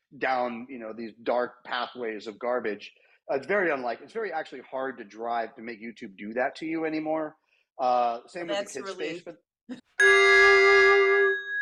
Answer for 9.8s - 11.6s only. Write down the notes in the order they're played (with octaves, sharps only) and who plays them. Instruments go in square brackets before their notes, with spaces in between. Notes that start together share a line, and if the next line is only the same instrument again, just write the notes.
[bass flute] G4 [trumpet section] B4 F5 [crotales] G#6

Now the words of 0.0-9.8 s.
down you know these dark pathways of garbage. Uh, it's very unlike. It's very actually hard to drive to make YouTube do that to you anymore. Uh, same well, with the kids space, but